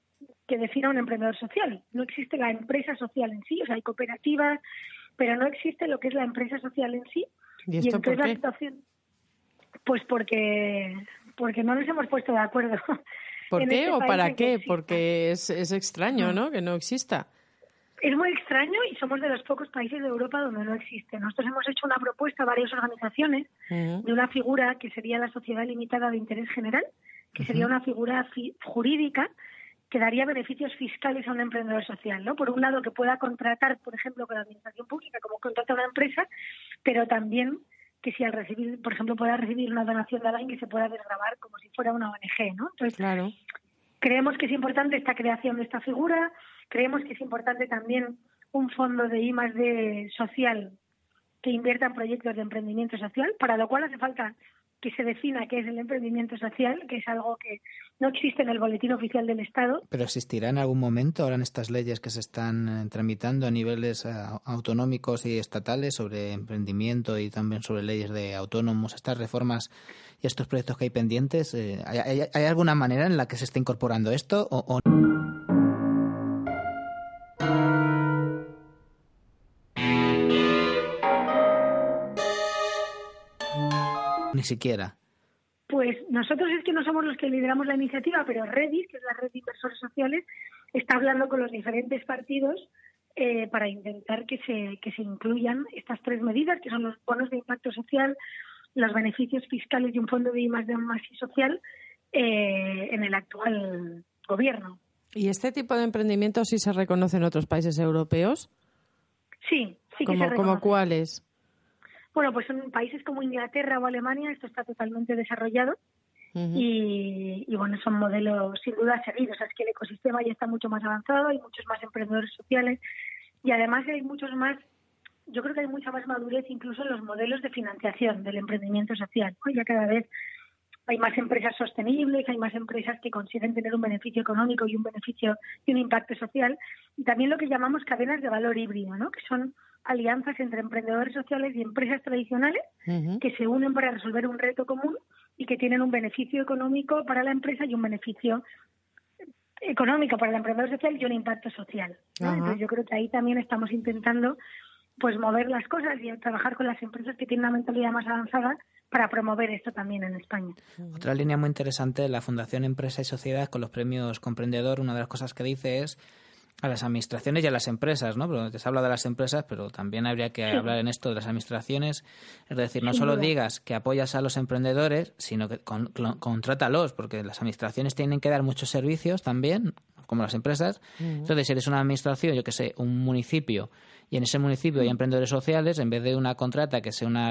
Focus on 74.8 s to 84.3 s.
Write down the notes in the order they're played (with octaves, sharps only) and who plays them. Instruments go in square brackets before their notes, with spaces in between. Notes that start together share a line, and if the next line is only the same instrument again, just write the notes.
[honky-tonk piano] D#3
F6
A1
F5
[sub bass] D3 [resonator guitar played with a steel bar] E3 F5 [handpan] D#4 [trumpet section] A#4 B4
[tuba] E2 [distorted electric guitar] B2
[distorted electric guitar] F3 [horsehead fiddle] B4 D5
[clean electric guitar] B1 G#4 A#4 C#5 G5 A#5
C#2 C4 D#5
[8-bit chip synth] G#4 D5 D#5
[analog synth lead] D5 [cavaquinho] A5
[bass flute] D3
[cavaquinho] G#5 [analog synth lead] C6
[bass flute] F5 [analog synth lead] D#6
[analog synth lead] E4